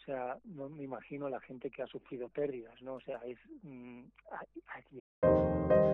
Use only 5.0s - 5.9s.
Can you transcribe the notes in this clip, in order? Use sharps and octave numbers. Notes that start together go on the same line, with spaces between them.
F1 D#2 D#3 C5 D#5
D#3 G3 C5 D#5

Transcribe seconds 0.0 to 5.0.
sea, no me imagino la gente que ha sufrido pérdidas, ¿no? O sea, es mm, aquí